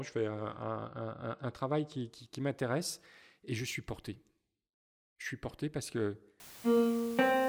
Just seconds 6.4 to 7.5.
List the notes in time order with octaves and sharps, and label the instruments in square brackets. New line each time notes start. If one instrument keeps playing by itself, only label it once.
[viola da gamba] A#3
[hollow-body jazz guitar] C4